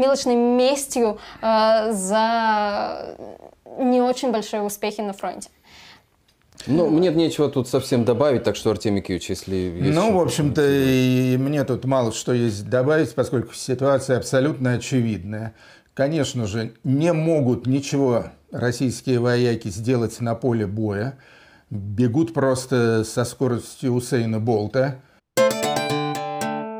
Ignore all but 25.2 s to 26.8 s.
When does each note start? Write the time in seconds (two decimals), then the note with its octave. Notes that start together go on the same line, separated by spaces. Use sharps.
25.37 A3 C5
25.51 D5
25.63 D3 F#5
25.76 G5
25.90 D3
26.15 D3
26.41 A3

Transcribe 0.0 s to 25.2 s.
мелочной местью э, за не очень большие успехи на фронте. Ну, мне нечего тут совсем добавить, так что, Артемий Киевич, если есть... Ну, в общем-то, и мне тут мало что есть добавить, поскольку ситуация абсолютно очевидная. Конечно же, не могут ничего российские вояки сделать на поле боя. Бегут просто со скоростью Усейна Болта